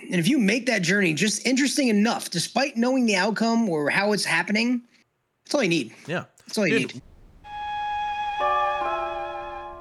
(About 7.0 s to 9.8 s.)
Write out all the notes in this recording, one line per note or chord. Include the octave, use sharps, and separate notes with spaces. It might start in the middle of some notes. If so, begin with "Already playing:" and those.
G#5
F#4 D5
F4 E5